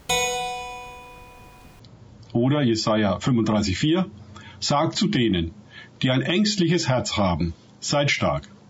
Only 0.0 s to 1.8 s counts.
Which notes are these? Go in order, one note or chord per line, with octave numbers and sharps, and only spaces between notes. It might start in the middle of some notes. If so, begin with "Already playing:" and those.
B4 F#5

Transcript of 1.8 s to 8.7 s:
Oder Jesaja 35,4 Sagt zu denen, die ein ängstliches Herz haben, seid stark,